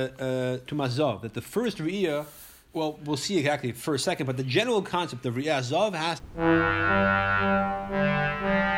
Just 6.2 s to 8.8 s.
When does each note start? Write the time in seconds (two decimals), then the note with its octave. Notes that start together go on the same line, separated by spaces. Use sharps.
6.36 G2 E3
6.87 G3
7.39 G3
7.89 D3 G3
8.41 F3 G3